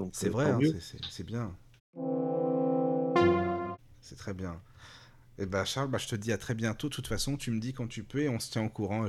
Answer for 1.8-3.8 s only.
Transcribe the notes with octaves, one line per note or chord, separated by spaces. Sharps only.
D3 E3 C4
F#2 F4